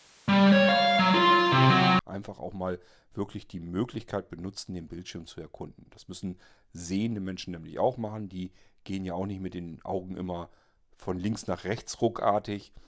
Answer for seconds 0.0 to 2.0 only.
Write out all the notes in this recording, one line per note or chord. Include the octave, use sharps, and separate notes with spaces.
G3
C#5
F5
F#3
F4
C3
F#3